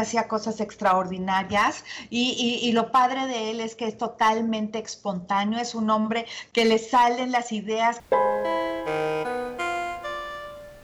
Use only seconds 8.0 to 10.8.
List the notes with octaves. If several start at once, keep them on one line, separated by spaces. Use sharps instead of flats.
G#3 C5 G#5 B5
E4
D#3
B3
F4
D5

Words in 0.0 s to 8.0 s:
hacía cosas extraordinarias. Y, lo padre de él es que es totalmente espontáneo, es un hombre que le salen las ideas,